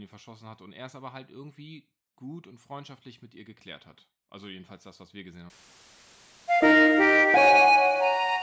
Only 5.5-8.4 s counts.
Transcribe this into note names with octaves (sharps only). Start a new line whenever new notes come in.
F5
D#4 A#4
G4
C#5 F#5 G#5
A#5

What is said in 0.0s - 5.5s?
ihn verschossen hat und er es aber halt irgendwie gut und freundschaftlich mit ihr geklärt hat. Also jedenfalls das, was wir gesehen haben.